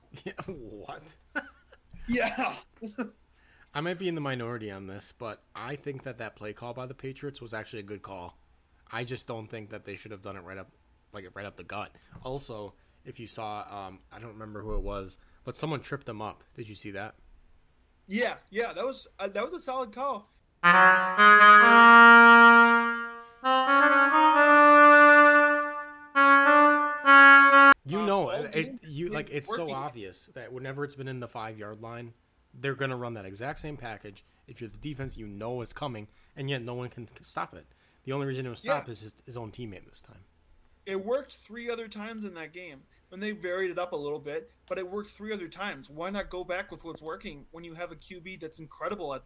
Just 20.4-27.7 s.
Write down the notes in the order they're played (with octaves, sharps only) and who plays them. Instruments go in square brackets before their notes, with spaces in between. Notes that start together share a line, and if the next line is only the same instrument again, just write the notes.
[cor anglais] F3
F#3
G#3
G#3
A#3
C4
C#4
D4
C#4
D#4
D4
C#4
D4
C#4
C#4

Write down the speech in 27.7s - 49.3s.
You Uh, know, it, you like it's so obvious that whenever it's been in the five yard line, they're gonna run that exact same package. If you're the defense, you know it's coming, and yet no one can stop it. The only reason it was stopped Yeah. is his, his own teammate this time. It worked three other times in that game when they varied it up a little bit, but it worked three other times. Why not go back with what's working when you have a QB that's incredible at